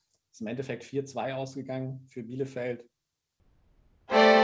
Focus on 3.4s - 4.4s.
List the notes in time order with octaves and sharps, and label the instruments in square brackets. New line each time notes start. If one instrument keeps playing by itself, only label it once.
[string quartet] A3 [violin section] G4 C5 D5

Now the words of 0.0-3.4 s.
ist im Endeffekt 4-2 ausgegangen für Bielefeld.